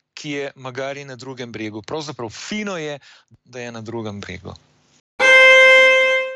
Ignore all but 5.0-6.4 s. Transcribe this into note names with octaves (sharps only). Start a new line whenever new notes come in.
C5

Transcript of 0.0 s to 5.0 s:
ki je magari na drugem bregu. Pravzaprav fino je, da je na drugem bregu.